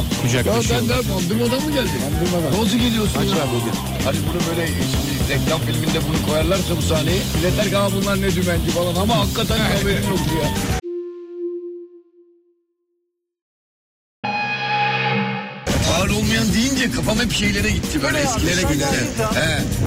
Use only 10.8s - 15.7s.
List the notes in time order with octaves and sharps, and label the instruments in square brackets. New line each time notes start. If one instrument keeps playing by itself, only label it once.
[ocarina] F4
[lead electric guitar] C2 G#5